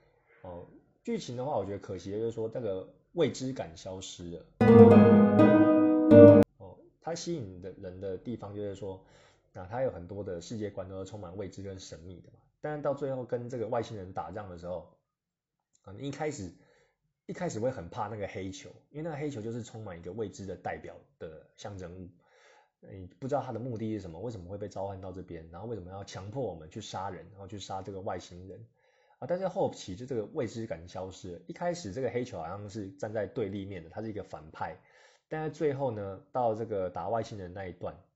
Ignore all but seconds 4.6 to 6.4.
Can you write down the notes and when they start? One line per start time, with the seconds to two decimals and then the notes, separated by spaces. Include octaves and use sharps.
4.61 B3
4.67 F3 A#3
4.72 G#2
4.79 A#3
4.91 G#3 B3
5.39 B3 D#4
6.10 G#2 D#3 A#3 D4
6.28 G#3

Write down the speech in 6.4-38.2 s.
哦。它吸引的人的地方就是说，那它有很多的世界观都是充满未知跟神秘的嘛。但是到最后跟这个外星人打仗的时候，啊，一开始。一开始会很怕那个黑球，因为那个黑球就是充满一个未知的代表的象征物，你不知道它的目的是什么，为什么会被召唤到这边，然后为什么要强迫我们去杀人，然后去杀这个外星人啊？但是后期就这个未知感消失了。一开始这个黑球好像是站在对立面的，它是一个反派，但是最后呢，到这个打外星人那一段，